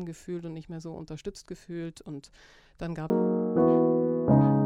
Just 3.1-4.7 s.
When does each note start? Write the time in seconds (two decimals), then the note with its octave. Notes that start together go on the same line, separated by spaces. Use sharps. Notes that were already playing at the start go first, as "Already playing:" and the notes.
Already playing: F#3 A#3 D#4 G#4
3.55 E3 B3 F#4
4.28 C#3 G#3 D#4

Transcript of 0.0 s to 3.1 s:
gefühlt und nicht mehr so unterstützt gefühlt. Und dann gab